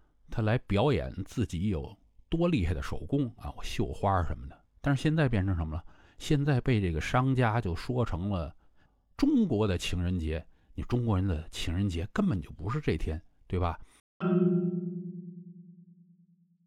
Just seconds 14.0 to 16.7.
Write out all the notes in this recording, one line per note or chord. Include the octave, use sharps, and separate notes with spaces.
E3 F3 G3 G#3 F4 F#4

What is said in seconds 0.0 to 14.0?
她来表演自己有多厉害的手工啊，绣花什么的。但是现在变成什么了？现在被这个商家就说成了中国的情人节，你中国人的情人节根本就不是这天，对吧？